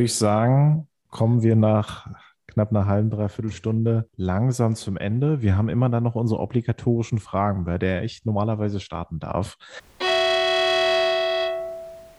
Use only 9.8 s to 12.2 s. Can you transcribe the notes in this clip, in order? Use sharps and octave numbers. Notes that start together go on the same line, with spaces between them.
F#4 E5